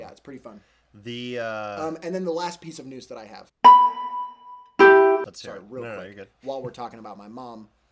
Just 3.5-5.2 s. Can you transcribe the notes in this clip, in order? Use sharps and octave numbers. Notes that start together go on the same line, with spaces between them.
B5
E4 G4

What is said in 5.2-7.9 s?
Let's sorry, real No, no, no, quick. you're good. While we're talking about my mom,